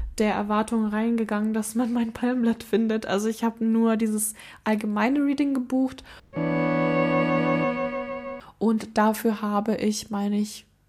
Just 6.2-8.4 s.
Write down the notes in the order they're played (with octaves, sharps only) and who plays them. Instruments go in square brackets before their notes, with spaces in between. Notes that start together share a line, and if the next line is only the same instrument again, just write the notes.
[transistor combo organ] E3 D4 [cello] B3 C#5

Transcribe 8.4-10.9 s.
und dafür habe ich, meine ich,